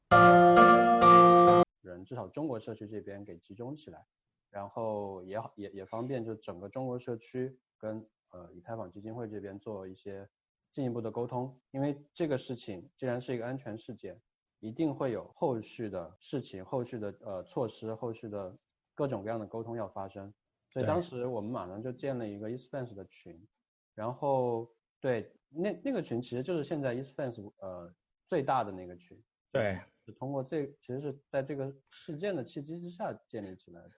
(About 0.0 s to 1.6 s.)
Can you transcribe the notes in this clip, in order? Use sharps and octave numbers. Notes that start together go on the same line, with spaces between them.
F3 D5 F5
A#3 D5 F5
F3 A#5 D6
F3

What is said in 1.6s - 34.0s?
人至少中国社区这边给集中起来，然后也好也也方便，就整个中国社区跟呃以太坊基金会这边做一些进一步的沟通，因为这个事情既然是一个安全事件，一定会有后续的事情、后续的呃措施、后续的各种各样的沟通要发生，所以当时我们马上就建了一个 EastFans 的群，然后 对那那个群其实就是现在 EastFans 呃 最大的那个群。对，是通过这，其实是在这个事件的契机之下建立起来的。